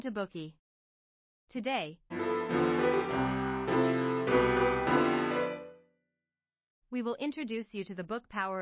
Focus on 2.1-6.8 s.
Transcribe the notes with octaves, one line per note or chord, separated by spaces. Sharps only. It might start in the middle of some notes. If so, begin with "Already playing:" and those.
Already playing: G2 F3 B3 E4
A4
E2 D3 F3 B3
G4 B4
G4
C2 C3 G3
C3 F3 C4 E4 A4
C2 B2 B3 G4 B4
G4 B4
F2 D3 F3 B3 E4
B4 D5